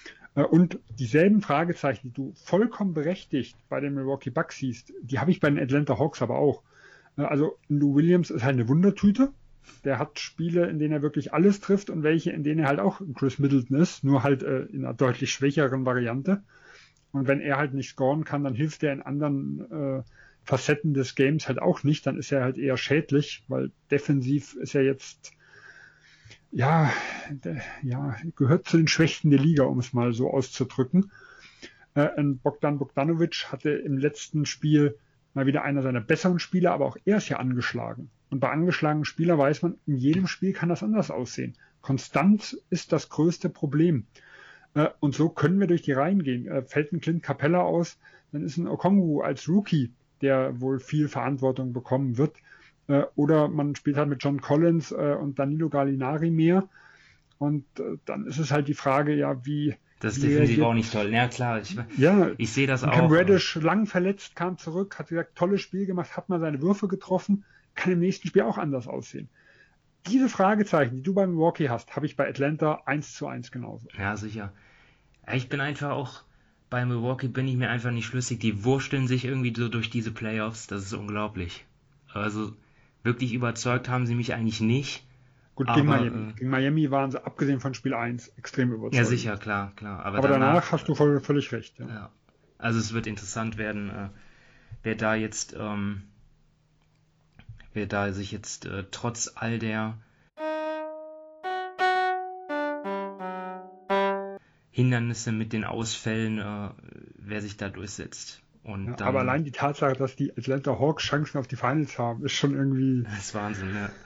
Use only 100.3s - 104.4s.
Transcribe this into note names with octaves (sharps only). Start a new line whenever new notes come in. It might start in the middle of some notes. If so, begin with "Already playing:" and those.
D#4
F#4
F#4
D4
G3
F#3
G3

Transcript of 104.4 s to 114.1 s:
Hindernisse mit den Ausfällen, äh, wer sich da durchsetzt. Und Ja, dann, aber allein die Tatsache, dass die Atlanta Hawks Chancen auf die Finals haben, ist schon irgendwie das ist Wahnsinn, ne?